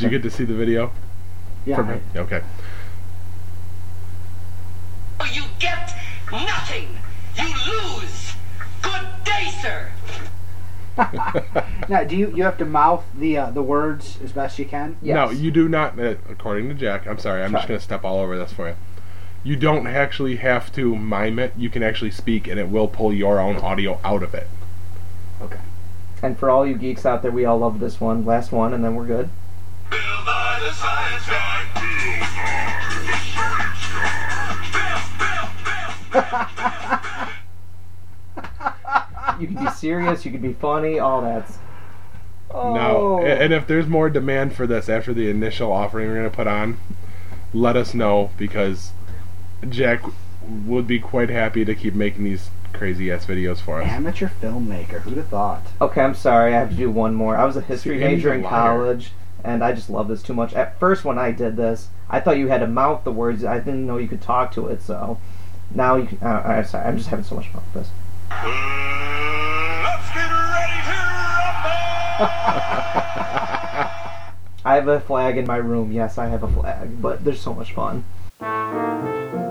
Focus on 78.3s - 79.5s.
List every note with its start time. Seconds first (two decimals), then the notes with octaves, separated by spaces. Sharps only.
78.41 A2 A3
78.71 A3 A#3 D#4 F#4 A4
79.01 C3 A4
79.32 F3 A#3 F4